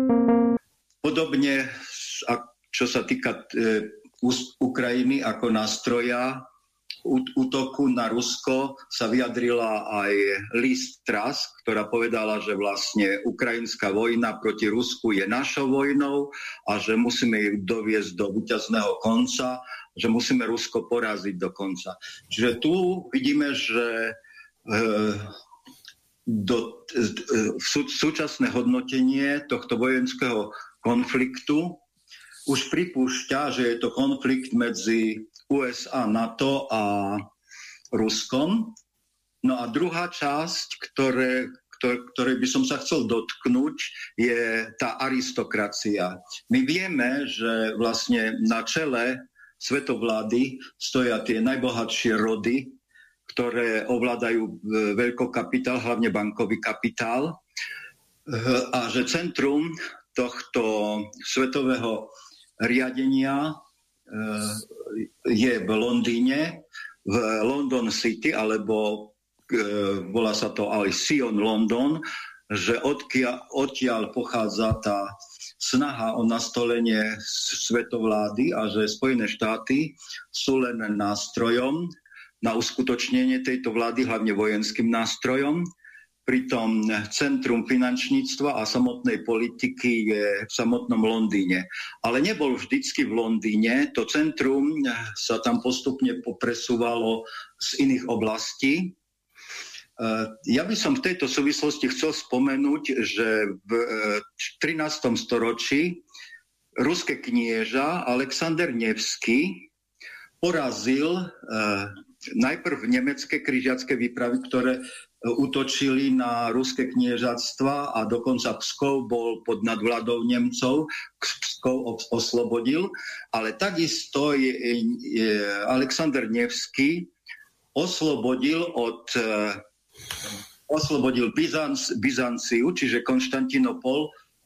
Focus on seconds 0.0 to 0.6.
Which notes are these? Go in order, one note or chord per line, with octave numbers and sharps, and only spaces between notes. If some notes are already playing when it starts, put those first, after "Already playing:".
Already playing: C4
A#3
A#3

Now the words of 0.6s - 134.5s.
Podobne, čo sa týka e, Ukrajiny ako nástroja útoku na Rusko sa vyjadrila aj Liz Truss, ktorá povedala, že vlastne ukrajinská vojna proti Rusku je našou vojnou a že musíme ju doviesť do víťazného konca, že musíme Rusko poraziť do konca. Čiže tu vidíme, že e, do, e, sú, súčasné hodnotenie tohto vojenského konfliktu už pripúšťa, že je to konflikt medzi USA, NATO a Ruskom. No a druhá časť, ktoré, ktoré by som sa chcel dotknúť, je tá aristokracia. My vieme, že vlastne na čele svetovlády stoja tie najbohatšie rody, ktoré ovládajú e, veľkokapitál, hlavne bankový kapitál. E, a že centrum tohto svetového riadenia je v Londýne, v London City, alebo volá sa to aj Sion London, že odkia, odtiaľ pochádza tá snaha o nastolenie svetovlády a že Spojené štáty sú len nástrojom na uskutočnenie tejto vlády, hlavne vojenským nástrojom. Pritom centrum finančníctva a samotnej politiky je v samotnom Londýne. Ale nebol vždycky v Londýne. To centrum sa tam postupne popresúvalo z iných oblastí. Eh, ja by som v tejto súvislosti chcel spomenúť, že v 13. Eh, storočí ruské knieža Alexander Nevsky porazil eh, najprv nemecké križiacké výpravy, ktoré utočili na ruské kniežatstva a dokonca Pskov bol pod nadvládou Nemcov, Pskov oslobodil, ale takisto je, je Alexander Nevsky oslobodil od e, oslobodil Byzanc, Byzanciu, čiže Konštantinopol